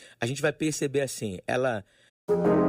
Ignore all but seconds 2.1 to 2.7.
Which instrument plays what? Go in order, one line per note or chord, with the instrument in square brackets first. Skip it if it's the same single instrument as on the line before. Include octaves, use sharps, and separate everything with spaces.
[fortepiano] F2 [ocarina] G#4
[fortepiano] C3 G#3 D#4 A#4 [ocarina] G#4